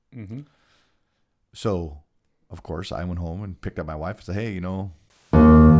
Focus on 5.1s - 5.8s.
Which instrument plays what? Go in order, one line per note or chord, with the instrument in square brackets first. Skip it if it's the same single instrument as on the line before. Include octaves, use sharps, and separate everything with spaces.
[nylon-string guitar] D#2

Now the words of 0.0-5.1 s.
Mm-hmm. So, of course, I went home and picked up my wife and said, "Hey, you know,